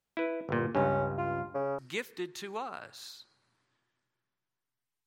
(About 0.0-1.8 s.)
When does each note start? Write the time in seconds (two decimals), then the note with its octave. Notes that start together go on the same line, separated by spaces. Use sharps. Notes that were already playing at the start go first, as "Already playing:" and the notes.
0.17 E4 B4
0.49 G1 A#2
0.75 C#2 G2 C#4
1.18 F4
1.54 C#3